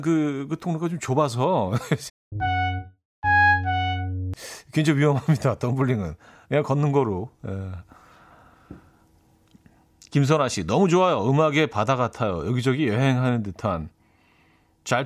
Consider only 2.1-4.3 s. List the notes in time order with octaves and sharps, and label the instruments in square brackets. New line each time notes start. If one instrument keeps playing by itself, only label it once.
[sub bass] G#2
[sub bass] F#2 [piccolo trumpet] F#5
[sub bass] F#2 [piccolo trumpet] G#5
[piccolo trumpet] F#5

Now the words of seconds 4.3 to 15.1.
굉장히 위험합니다. 덤블링은. 그냥 걷는 거로. 예. 김선아 씨, 너무 좋아요. 음악의 바다 같아요. 여기저기 여행하는 듯한. 잘